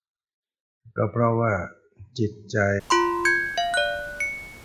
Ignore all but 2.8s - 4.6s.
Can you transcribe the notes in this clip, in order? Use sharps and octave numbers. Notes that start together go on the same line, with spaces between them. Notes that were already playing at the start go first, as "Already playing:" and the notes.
F4 B5 C6
G6 G#6 C#7
F5
D5 F#6
C#7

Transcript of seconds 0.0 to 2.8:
ก็เพราะว่าจิตใจ